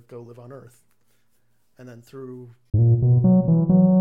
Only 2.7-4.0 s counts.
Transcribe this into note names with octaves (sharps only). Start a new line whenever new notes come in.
G#2
A#2
B2
F#3
E3
F#3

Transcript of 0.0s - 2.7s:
go live on Earth, and then through